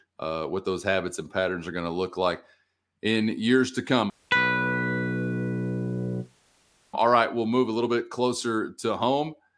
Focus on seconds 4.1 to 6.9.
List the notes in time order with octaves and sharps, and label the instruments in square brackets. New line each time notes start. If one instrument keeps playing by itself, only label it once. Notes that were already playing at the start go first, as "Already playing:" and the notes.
[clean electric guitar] B1 B4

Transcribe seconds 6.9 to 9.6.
All right, we'll move a little bit closer to home,